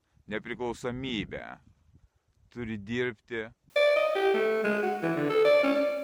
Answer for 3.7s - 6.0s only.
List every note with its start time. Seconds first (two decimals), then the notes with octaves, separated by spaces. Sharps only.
3.76 D5
3.96 D#5
4.15 G4
4.34 A3
4.64 G#3
4.83 F#4
5.02 E3
5.16 D3
5.30 A4
5.45 D5
5.63 C#4
5.76 D5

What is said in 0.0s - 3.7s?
nepriklausomybę, turi dirbti,